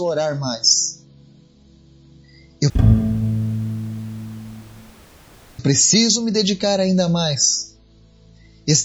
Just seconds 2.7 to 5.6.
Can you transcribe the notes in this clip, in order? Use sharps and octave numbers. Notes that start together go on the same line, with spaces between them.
A2 E3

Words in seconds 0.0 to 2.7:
orar mais. Eu